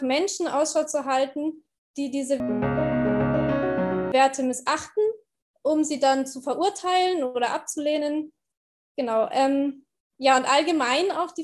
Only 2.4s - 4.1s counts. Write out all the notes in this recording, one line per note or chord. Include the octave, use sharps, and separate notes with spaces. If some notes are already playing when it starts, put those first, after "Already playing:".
Already playing: B2 D#5
G#3
C#2
D#4
B2
G#3
C#2
D#4
C#4
F#4
F#3
F#3